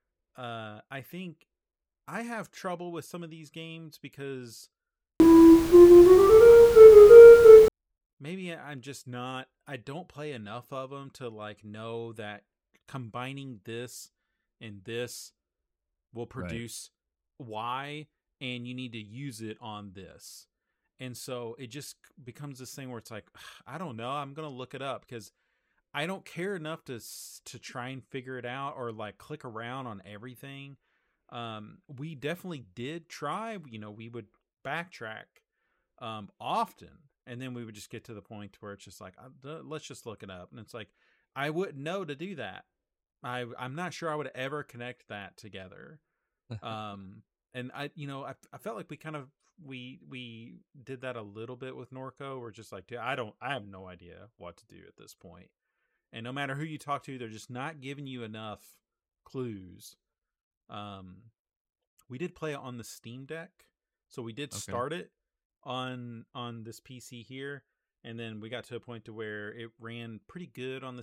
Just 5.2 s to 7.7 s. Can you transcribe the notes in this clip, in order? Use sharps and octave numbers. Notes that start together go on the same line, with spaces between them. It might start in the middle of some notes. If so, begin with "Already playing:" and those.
Already playing: E4
F4
F4
F#4
G4
A4
A#4
A4
G#4
A#4
A4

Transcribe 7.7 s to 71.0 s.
maybe I'm just not. I don't play enough of them to like know that combining this and this will produce why and you need to use it on this and so it just becomes this thing where it's like i don't know i'm gonna look it up because i don't care enough to to try and figure it out or like click around on everything. Um we definitely did try you know we would backtrack um often and then we would just get to the point where it's just like uh, let's just look it up. And it's like i wouldn't know to do that. I i'm not sure i would ever connect that together. Um and i you know I, I felt like we kind of we we did that a little bit with norco we're just like dude, i don't i have no idea what to do at this point and no matter who you talk to they're just not giving you enough clues um we did play it on the Steam Deck. So we did Okay. start it on on this PC here and then we got to a point to where it ran pretty good on the